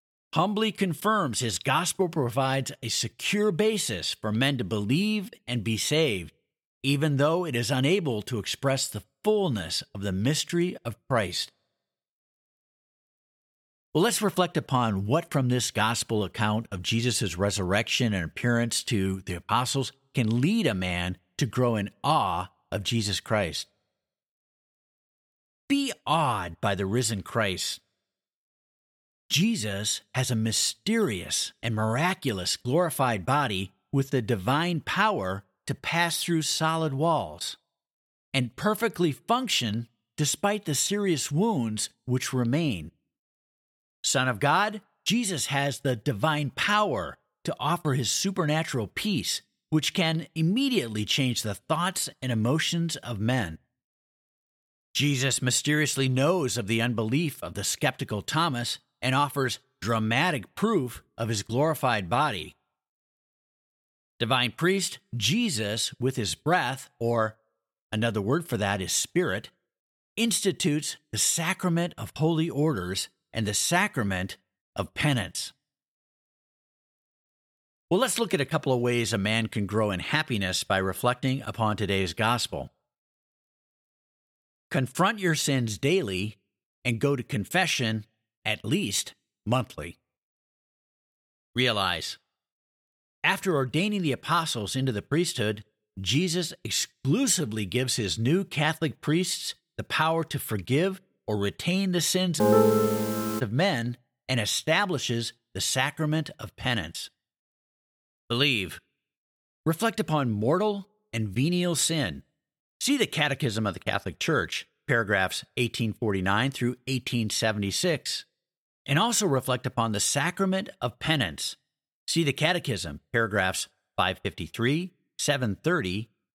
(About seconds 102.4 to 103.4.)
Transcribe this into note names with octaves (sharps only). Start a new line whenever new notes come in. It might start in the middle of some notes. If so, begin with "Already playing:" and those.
Already playing: A2 G#3 C5
A4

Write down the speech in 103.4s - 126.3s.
of men and establishes the sacrament of penance. Believe. Reflect upon mortal and venial sin. See the Catechism of the Catholic Church, paragraphs 1849 through 1876, and also reflect upon the sacrament of penance. See the Catechism, paragraphs 553, 730,